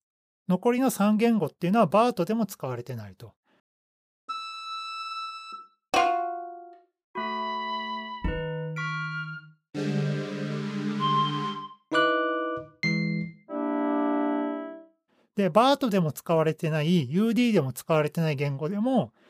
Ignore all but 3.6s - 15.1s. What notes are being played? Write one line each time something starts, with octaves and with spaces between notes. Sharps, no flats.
E6
F4 F#4
A3 F#4 B5
D#3 D#4 B4
C#6 F6 B6 D7
D3 G3 G#3 C5
C6
D#4 E4 B4 D#5 D6 F#6
E3 G#3 C7
G3 A#3 D4 E4